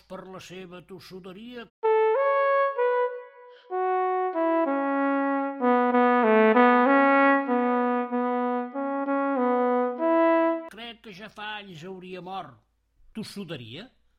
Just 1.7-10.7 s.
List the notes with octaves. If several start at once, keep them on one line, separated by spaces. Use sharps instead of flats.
A4
C#5
B4
F#4
E4
C#4
B3
B3
A3
B3
C#4
B3
B3
C#4
C#4
B3
E4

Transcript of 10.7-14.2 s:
crec que ja fa anys hauria mort. Tossuderia?